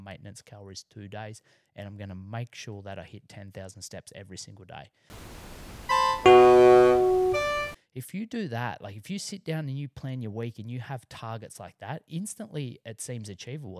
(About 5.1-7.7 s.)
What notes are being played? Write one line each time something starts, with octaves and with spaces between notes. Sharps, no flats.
C5 A5 B5
B2 F#4
D5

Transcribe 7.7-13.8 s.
If you do that, like if you sit down and you plan your week and you have targets like that, instantly it seems achievable.